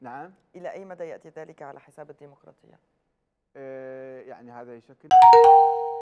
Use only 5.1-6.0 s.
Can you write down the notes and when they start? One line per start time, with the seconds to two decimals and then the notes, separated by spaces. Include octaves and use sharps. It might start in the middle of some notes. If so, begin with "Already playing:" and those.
5.11 F#5
5.22 A#5
5.33 A#4
5.44 G5